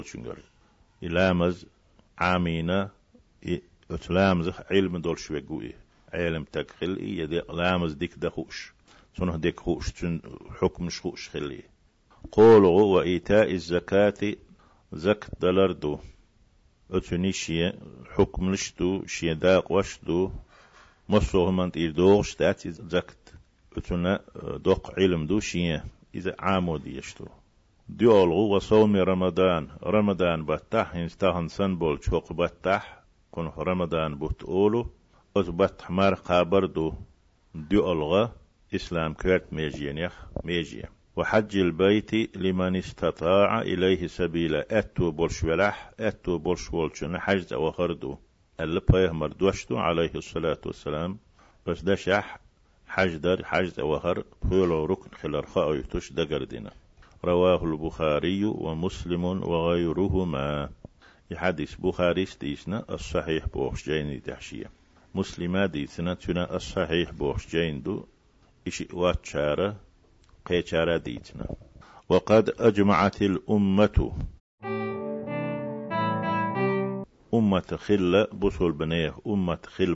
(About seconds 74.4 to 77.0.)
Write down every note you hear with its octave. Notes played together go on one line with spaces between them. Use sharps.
A2 A3 G4
D3 A3
C3 E3 A3 D4
D3 A3
A2 E3 G3 E4
A2 G3 E4
C3 G3 G4